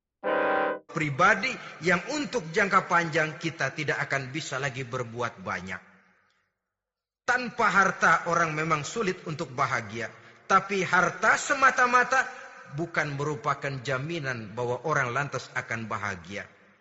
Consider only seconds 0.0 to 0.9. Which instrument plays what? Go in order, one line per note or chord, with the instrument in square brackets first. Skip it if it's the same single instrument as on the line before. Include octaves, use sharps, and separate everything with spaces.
[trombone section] G#2 D#3 G3 C#4 B4 C5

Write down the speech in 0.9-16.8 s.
pribadi yang untuk jangka panjang kita tidak akan bisa lagi berbuat banyak. Tanpa harta orang memang sulit untuk bahagia. Tapi harta semata-mata bukan merupakan jaminan bahwa orang lantas akan bahagia.